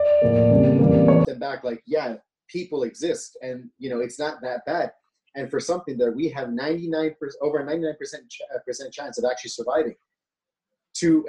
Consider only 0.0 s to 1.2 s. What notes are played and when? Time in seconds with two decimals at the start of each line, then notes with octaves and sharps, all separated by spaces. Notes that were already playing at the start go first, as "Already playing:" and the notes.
Already playing: D5
0.22 A2 F3 A#3
0.50 F2 C#3 G3 A#3
0.79 F2 E3 G3 A#3
1.08 E3 A3 C#5